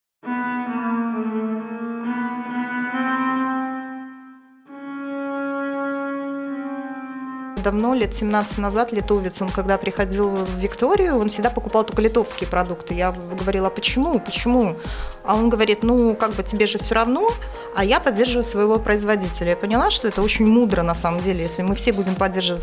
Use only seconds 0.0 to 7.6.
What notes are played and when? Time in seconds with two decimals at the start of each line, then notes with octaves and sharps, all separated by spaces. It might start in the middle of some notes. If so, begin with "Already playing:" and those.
0.24 B3
0.68 A#3
1.13 A3
1.58 A#3
2.03 B3
2.47 B3
2.92 C4
4.70 C#4
6.48 C4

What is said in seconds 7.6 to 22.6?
давно, лет 17 назад, литовец. Он когда приходил в Викторию, он всегда покупал только литовские продукты. Я говорила, почему, почему? А он говорит, ну, как бы тебе же все равно, а я поддерживаю своего производителя. Я поняла, что это очень мудро на самом деле. Если мы все будем поддерживать